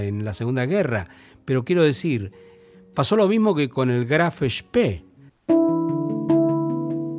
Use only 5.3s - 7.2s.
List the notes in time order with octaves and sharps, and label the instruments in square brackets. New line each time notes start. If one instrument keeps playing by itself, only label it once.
[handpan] D4 E4
E3
D3
A3
D3 E4
D3
B3
E4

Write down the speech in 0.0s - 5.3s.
en la Segunda Guerra. Pero quiero decir, pasó lo mismo que con el Graf Spee.